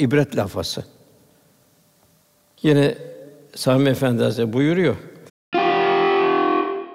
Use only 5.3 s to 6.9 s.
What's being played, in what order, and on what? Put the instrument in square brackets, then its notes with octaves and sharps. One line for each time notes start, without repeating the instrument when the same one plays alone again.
[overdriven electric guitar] F4 G4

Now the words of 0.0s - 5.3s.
ibret lafası. Yine Sami Efendi Hazretleri buyuruyor.